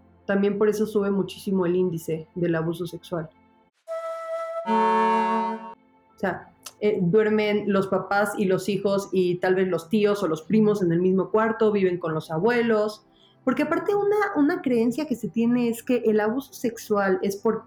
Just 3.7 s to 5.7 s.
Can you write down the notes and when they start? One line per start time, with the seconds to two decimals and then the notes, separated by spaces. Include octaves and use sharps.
3.88 E5
4.67 F#3 A3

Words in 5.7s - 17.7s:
O sea, eh, duermen los papás y los hijos y tal vez los tíos o los primos en el mismo cuarto, viven con los abuelos. Porque aparte una, una creencia que se tiene es que el abuso sexual es por